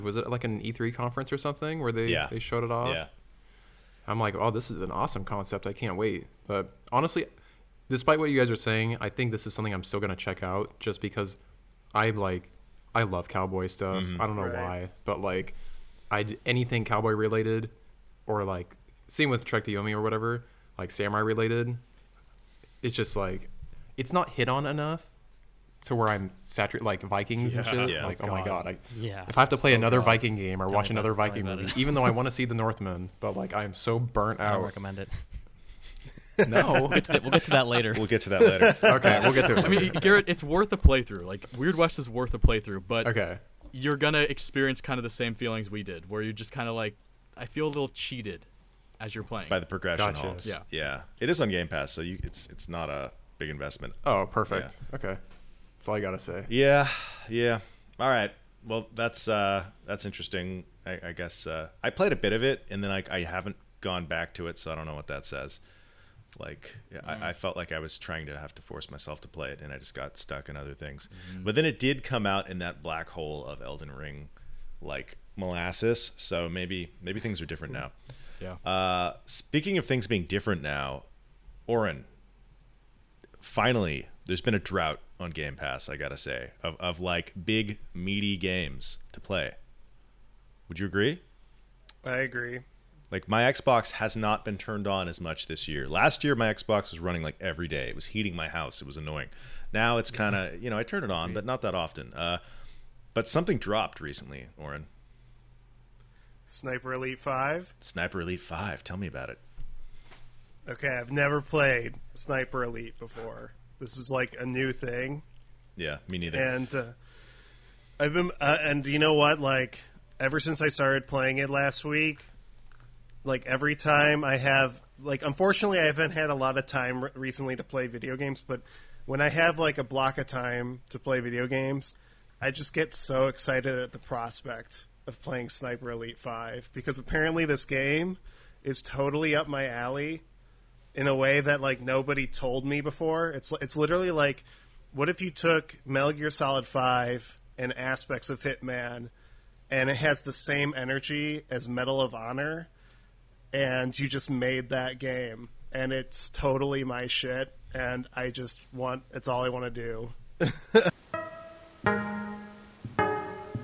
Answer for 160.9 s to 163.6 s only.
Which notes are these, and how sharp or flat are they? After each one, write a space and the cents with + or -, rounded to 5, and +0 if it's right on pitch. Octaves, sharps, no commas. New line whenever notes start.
E4 +0 D#5 +45
G#3 +0 A#4 -5
G3 -40 D#4 -15 G#4 +20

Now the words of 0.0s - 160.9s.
Was it like an E3 conference or something where they Yeah. they showed it off? yeah. I'm like, oh, this is an awesome concept. I can't wait. But honestly, despite what you guys are saying, I think this is something I'm still gonna check out just because I like I love cowboy stuff. Mm-hmm. I don't know Right. why, but like I anything cowboy related or like same with Trek to Yomi or whatever, like samurai related. It's just like it's not hit on enough to where I'm saturated like Vikings and shit. Yeah. like, oh my god, I, Yeah. if I have to play Oh, another God. Viking game or Tell watch another it. Tell me Viking movie, it. even though I want to see the Northman, but like I am so burnt out. I don't recommend it. No. We'll get to that later. We'll get to that later. okay, we'll get to it. I mean, Garrett, it's worth a playthrough. Like Weird West is worth a playthrough, but okay. You're gonna experience kind of the same feelings we did, where you're just kind of like, I feel a little cheated as you're playing. By the progression Gotcha. halts. Yeah. Yeah. It is on Game Pass, so you it's it's not a big investment. Oh, perfect. Okay. That's all I gotta say. Yeah, yeah. All right. Well, that's uh, that's interesting. I, I guess uh, I played a bit of it, and then I, I haven't gone back to it, so I don't know what that says. Like, yeah, I, I felt like I was trying to have to force myself to play it, and I just got stuck in other things. But then it did come out in that black hole of Elden Ring, like molasses. So maybe maybe things are different now. yeah. Uh, speaking of things being different now, Oren, finally, there's been a drought on Game Pass, I gotta say, of, of like big, meaty games to play. Would you agree? I agree. Like, my Xbox has not been turned on as much this year. Last year, my Xbox was running like every day. It was heating my house. It was annoying. Now it's kind of, you know, I turn it on, but not that often. Uh, but something dropped recently, Oren. Sniper Elite Five. Sniper Elite 5. Tell me about it. Okay, I've never played Sniper Elite before. This is like a new thing. Yeah, me neither. and uh, I've been uh, and you know what? Like ever since I started playing it last week, like every time I have like unfortunately I haven't had a lot of time re- recently to play video games, but when I have like a block of time to play video games, I just get so excited at the prospect of playing Sniper Elite 5 because apparently this game is totally up my alley in a way that like nobody told me before. It's it's literally like what if you took Metal Gear Solid 5 and aspects of Hitman and it has the same energy as Medal of Honor and you just made that game and it's totally my shit and I just want it's all I want to do.